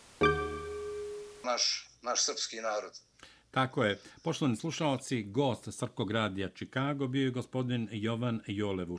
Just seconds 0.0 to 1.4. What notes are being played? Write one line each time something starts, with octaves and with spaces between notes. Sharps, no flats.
D#2 G#4 D6 G6